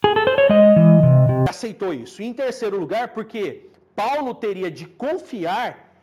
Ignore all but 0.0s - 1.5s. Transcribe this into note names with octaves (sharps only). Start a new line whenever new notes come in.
G#4
A4
C5
C#5
G#3 D#5
E3
C3
C3